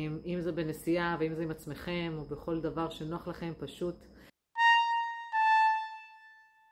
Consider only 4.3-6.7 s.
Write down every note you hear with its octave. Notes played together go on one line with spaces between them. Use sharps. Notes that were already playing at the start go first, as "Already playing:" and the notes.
A#5
A5